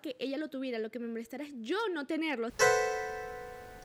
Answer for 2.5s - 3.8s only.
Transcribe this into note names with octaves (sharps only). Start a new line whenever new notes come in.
A4 B4 C5 E5 F#5